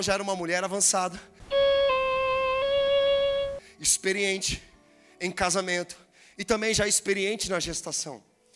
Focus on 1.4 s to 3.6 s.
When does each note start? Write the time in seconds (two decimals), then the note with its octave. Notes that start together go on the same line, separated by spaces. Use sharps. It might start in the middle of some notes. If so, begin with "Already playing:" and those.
1.52 C#5
1.89 C5
2.62 C#5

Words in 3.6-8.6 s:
experiente em casamento e também já experiente na gestação.